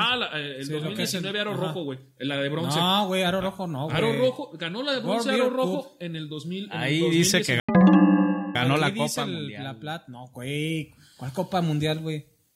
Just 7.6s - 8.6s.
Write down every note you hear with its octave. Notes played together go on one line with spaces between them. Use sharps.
A3
F#3
G3
D#4
D4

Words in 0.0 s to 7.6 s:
Ah, la- eh, el Sí, lo que es 2019 el- Aro ajá. Rojo, güey. La de bronce. No, güey, aro rojo no, güey. Aro Rojo, ganó la de bronce World Aro Beer Rojo en el 2000. en el Ahí dice que 2019.